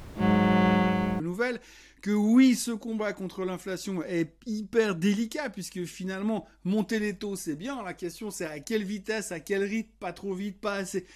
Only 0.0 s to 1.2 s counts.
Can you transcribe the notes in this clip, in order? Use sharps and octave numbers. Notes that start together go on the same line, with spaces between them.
G#2 F#3